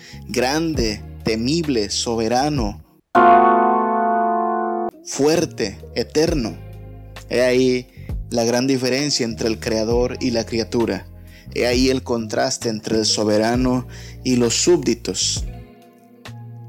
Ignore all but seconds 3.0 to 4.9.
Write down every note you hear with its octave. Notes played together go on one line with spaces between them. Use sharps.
A3 B3 F4 F#4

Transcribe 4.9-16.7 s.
fuerte, eterno. He ahí la gran diferencia entre el creador y la criatura. He ahí el contraste entre el soberano y los súbditos.